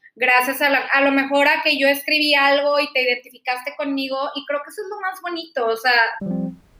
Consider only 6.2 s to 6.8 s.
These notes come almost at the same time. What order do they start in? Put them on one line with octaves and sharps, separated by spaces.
G3 F3 C4